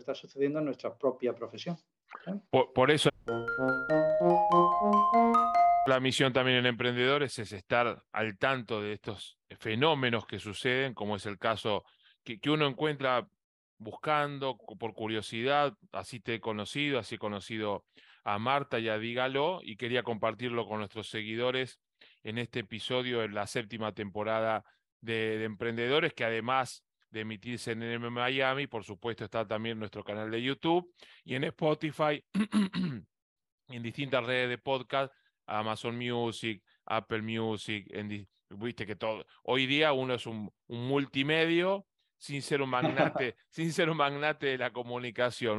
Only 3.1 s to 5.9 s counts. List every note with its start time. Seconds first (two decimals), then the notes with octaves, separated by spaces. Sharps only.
3.28 A#2 A#4
3.48 F6
3.59 C3
3.68 F6
3.89 D#3 D#5
4.10 D#5
4.21 F3
4.30 G#5
4.51 F3 C6
4.72 F5
4.82 G#3
4.93 C6
5.13 A#3 F5
5.34 D#6
5.55 F5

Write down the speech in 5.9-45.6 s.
la misión también en Emprendedores es estar al tanto de estos fenómenos que suceden, como es el caso que, uno encuentra buscando por curiosidad, así te he conocido, así he conocido a Marta y a Dígalo, y quería compartirlo con nuestros seguidores en este episodio, en la séptima temporada de, de Emprendedores, que además de emitirse en Miami, por supuesto está también nuestro canal de YouTube y en Spotify en distintas redes de podcast, Amazon Music, Apple Music, en, viste que todo. Hoy día uno es un, multimedio sin ser un magnate, sin ser un magnate de la comunicación.